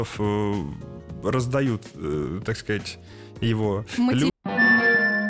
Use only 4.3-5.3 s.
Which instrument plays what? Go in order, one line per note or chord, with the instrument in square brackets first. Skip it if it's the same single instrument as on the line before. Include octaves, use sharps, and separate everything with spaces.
[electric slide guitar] G3 B4
[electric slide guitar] A#3 B3 F#4 [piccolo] A6
[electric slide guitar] A#4 F5
G#3